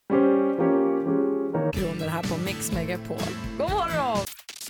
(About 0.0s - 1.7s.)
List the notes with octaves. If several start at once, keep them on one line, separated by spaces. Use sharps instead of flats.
G3 C#4 G4 C5
F3 A#3 C#4 G4 C#5
F3 G#3 C#4 G4
D#3 A#3 D#4 A#4 C#5